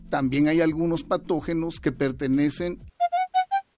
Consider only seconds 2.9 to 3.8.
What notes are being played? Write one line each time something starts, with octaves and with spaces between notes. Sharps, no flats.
F5
F5
F#5
F#5
G5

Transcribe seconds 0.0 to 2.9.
también hay algunos patógenos que pertenecen